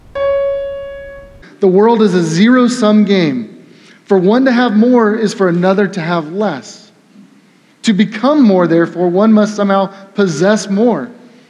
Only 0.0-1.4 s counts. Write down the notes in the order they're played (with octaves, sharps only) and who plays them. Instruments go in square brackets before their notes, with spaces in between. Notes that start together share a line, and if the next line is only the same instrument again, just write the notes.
[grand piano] C#5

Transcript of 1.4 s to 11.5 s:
The world is a zero sum game. For one to have more is for another to have less. To become more, therefore, one must somehow possess more.